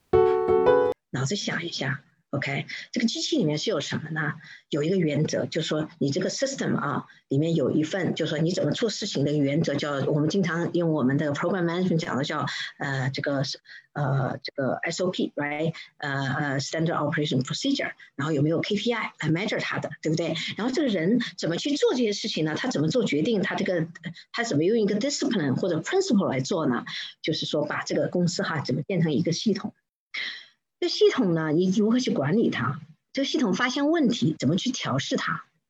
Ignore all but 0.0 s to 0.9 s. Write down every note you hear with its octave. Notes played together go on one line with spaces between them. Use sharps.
F#4 A4
F#4 A4
G#4 B4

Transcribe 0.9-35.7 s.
脑子想一下。OK，这个机器里面是有什么呢？有一个原则，就是说你这个 system 啊，里面有一份，就是说你怎么做事情的一个原则，叫我们经常用我们的 program management 讲的叫 呃这个 呃这个 SOP，right？呃呃 standard operation procedure，然后有没有 KPI 来 measure 它的，对不对？然后这个人怎么去做这些事情呢？他怎么做决定？他这个 他怎么用一个 discipline 或者 principle 来做呢？就是说把这个公司哈怎么变成一个系统？这系统呢，你如何去管理它？这系统发现问题，怎么去调试它